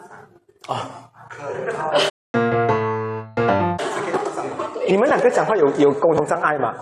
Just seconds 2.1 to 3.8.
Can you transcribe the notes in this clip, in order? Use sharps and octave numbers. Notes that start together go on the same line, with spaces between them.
A#2 A#3
A#2 A#3
A2 A3
A#2 A#3
G2 G3
F3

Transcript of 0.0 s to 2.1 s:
啊。